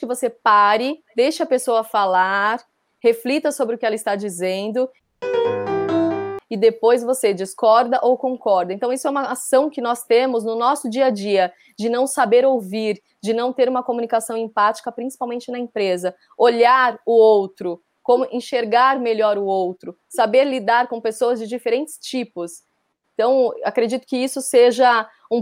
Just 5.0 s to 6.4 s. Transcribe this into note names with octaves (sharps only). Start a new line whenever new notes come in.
G3 B4
A#4
G#2 B4
E3 G4
G#2 E4
G3 G4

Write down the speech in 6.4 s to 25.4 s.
e depois você discorda ou concorda. Então, isso é uma ação que nós temos no nosso dia a dia, de não saber ouvir, de não ter uma comunicação empática, principalmente na empresa. Olhar o outro, como enxergar melhor o outro, saber lidar com pessoas de diferentes tipos. Então, acredito que isso seja um